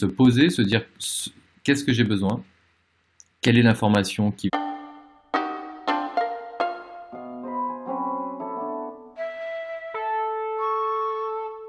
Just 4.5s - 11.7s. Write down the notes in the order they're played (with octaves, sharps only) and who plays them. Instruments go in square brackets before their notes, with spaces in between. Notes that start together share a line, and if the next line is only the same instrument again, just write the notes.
[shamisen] D4 G5
D#4 F#4 G4
C4 D4 F4
A#4 F5
F4 F5
[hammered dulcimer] B2 F5
C5 D#5 A#5 B5
G#5
F#3 C4 C#4 B4
E4 A4 C#5 D5
B3 D4
[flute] E5
[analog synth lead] A4
[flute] C#6